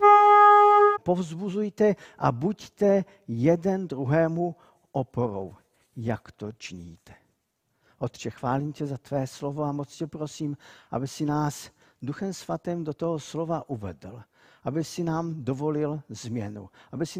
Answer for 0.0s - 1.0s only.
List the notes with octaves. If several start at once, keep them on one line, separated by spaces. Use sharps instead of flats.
G#4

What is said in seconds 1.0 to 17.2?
povzbuzujte a buďte jeden druhému oporou, jak to činíte. Otče, chválím tě za tvé slovo a moc tě prosím, aby si nás Duchem Svatým do toho slova uvedl, aby si nám dovolil změnu, aby si